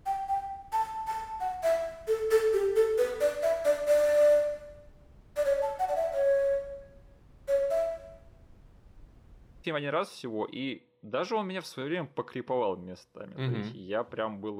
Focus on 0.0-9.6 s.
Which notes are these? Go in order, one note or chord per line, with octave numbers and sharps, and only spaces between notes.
G5
G5
A5
A5
F#5
E5
A4
A4
G4
A4
B4
D5
E5
D5
D5
D5
C#5
A5
F#5
D5
E5
C#5
C#5
E5